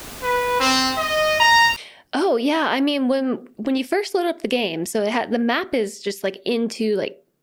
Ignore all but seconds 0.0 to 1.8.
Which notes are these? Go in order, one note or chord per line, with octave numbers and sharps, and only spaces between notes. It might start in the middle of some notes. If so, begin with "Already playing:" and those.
B4
C4
D#5
A#5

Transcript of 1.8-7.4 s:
Oh yeah, I mean when when you first load up the game, so it had the map is just like into like